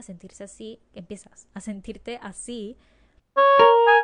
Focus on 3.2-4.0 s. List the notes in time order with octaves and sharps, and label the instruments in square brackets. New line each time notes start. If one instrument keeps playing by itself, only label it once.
[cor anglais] C#5
[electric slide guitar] A#4
[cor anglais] G#5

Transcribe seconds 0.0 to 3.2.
sentirse así, que empiezas a sentirte así,